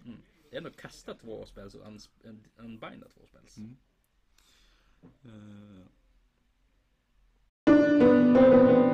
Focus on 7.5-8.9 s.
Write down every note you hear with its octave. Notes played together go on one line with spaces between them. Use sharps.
D4
B3
C4
B3
B3